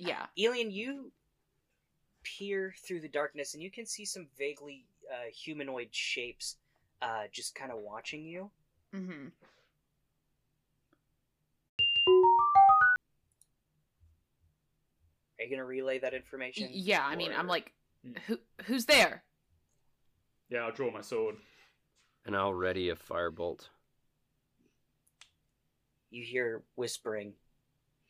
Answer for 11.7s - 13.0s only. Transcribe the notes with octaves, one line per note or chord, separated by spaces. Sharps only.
F7
F7
F#4
A#5
D6
G5
D#6
F#6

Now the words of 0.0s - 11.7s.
Yeah. Elian, you peer through the darkness and you can see some vaguely uh, humanoid shapes uh, just kind of watching you. Mm-hmm.